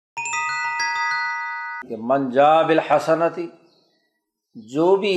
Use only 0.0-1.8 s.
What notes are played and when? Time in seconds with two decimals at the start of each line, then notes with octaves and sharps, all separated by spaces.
0.17 A#5 D#7
0.25 E7
0.33 D#6 B6 D#7
0.49 F#6
0.65 A#5
0.80 A#5 G#6 B6
0.96 D#6
1.11 F#6